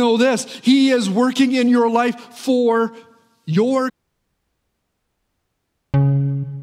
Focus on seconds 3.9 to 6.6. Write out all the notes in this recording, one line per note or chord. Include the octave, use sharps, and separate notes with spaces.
C#3